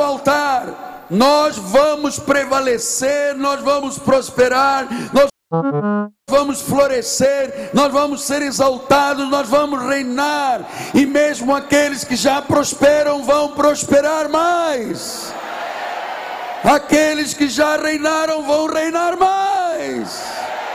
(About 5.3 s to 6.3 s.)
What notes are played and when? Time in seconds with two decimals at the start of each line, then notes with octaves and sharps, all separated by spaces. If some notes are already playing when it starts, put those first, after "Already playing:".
5.53 E3
5.62 C#4
5.72 D3
5.81 G#3